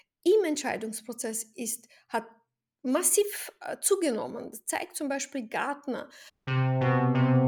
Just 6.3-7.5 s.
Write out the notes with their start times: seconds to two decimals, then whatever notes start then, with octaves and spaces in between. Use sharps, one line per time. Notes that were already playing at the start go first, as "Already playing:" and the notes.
6.47 C3
6.81 B2
7.15 C3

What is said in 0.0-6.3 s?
im Entscheidungsprozess ist, hat massiv äh, zugenommen. Das zeigt zum Beispiel Gartner,